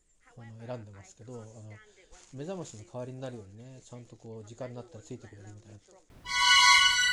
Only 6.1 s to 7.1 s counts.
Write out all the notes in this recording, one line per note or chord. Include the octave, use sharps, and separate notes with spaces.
B5 C#6 F#6 C7
F#6 B6